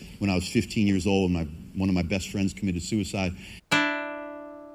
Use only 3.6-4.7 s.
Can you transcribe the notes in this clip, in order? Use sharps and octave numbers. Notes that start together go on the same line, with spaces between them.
D4 E4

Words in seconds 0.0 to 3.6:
when I was 15 years old. And my, one of my best friends committed suicide.